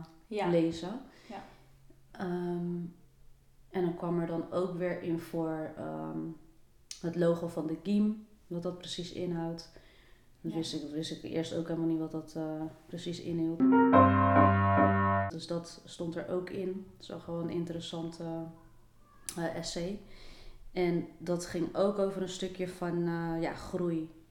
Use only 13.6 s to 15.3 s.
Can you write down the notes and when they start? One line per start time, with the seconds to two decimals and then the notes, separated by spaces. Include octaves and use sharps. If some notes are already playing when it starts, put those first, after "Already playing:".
Already playing: C3 F#3
13.72 A#4
13.93 G2 C5
14.35 G2
14.77 G2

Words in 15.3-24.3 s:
Dus dat stond er ook in. Het is wel gewoon een interessante eh, essay. En dat ging ook over een stukje van eh, ja, groei.